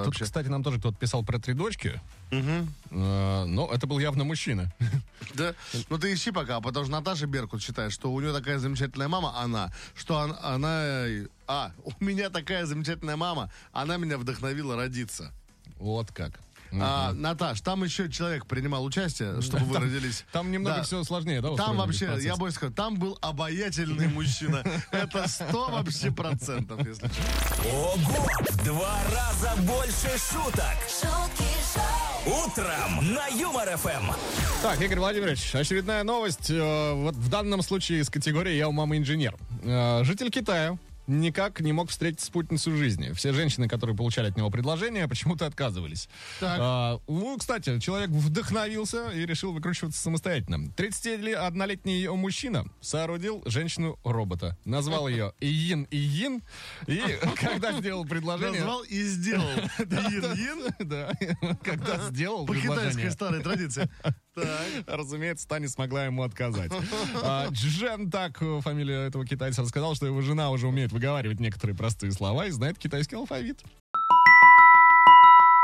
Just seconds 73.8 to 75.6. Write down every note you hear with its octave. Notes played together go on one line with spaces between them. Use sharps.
E6
B5
B6
B5
E6
B5
B6
B5
E6
B5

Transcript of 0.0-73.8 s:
Тут, вообще. кстати, нам тоже кто-то писал про три дочки. Э, но это был явно мужчина. Да? Ну ты ищи пока, потому что Наташа Беркут считает, что у нее такая замечательная мама, она, что он- она... э, А, у меня такая замечательная мама, она меня вдохновила родиться. Вот как. А, Наташ, там еще человек принимал участие, чтобы вы Там- родились. Там немного Да. все сложнее, да? Там вообще, процесс? я больше скажу, там был обаятельный мужчина. Это сто вообще процентов, если честно. Ого! Два раза больше шуток. шутки шоу, Утром на Юмор ФМ. Так, Игорь Владимирович, очередная новость. Э, Вот в данном случае из категории «Я у мамы инженер». Э, Житель Китая никак не мог встретить спутницу жизни. Все женщины, которые получали от него предложения, почему-то отказывались. Так. А, ну, кстати, человек вдохновился и решил выкручиваться самостоятельно. 31-летний мужчина соорудил женщину-робота. Назвал ее Иин Иин. И когда сделал предложение... Назвал и сделал. Ин-ин. Да, когда сделал По китайской предложение... старой традиции. Разумеется, та не смогла ему отказать. А, Джен так, э, фамилия этого китайца, рассказал, что его жена уже умеет выговаривать некоторые простые слова и знает китайский алфавит.